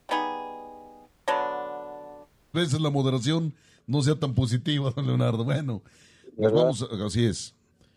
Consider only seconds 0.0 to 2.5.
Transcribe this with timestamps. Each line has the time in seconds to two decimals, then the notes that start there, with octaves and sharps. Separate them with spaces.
0.09 G3 B3 D#4 G#4
1.28 D3 F#3 B3 D4